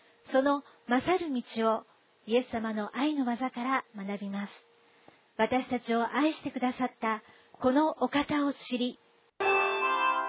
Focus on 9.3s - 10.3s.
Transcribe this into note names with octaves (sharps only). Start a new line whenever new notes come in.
F2 F3 A3 G4 A5
C4 E4 F4 C6 G6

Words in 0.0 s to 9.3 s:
その勝る道をイエス様の愛の技から学びます。私たちを愛してくださったこのお方を知り、